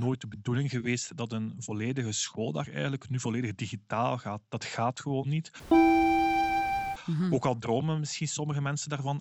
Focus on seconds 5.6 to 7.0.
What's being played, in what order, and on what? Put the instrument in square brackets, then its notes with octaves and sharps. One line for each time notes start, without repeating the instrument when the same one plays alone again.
[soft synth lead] E4 [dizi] G5